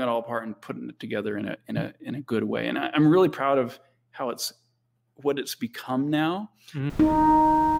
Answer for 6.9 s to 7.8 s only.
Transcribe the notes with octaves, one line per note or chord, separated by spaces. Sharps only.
D#4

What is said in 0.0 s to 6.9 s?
it all apart and putting it together in a in a in a good way and I, i'm really proud of how it's what it's become now Mhm.